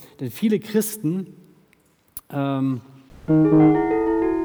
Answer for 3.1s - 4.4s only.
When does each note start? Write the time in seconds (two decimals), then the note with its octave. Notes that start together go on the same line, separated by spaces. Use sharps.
3.28 D#3 D#4
3.45 G#4
3.52 D#3
3.60 F#5
3.75 E4
3.91 A4
4.07 E4
4.22 F#4